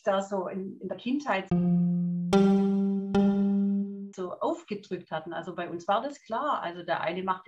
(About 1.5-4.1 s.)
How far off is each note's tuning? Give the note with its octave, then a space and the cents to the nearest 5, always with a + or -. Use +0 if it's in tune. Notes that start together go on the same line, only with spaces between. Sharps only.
F3 +5
G3 +5
G3 +25